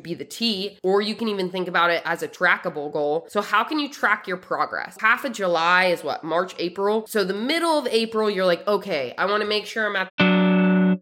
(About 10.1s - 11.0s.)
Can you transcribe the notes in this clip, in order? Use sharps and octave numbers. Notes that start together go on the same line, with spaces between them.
F#3 D4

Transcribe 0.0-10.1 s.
be the T, or you can even think about it as a track trackable goal. So, how can you track your progress? Half of July is what? March, April. So, the middle of April, you're like, okay, I want to make sure I'm at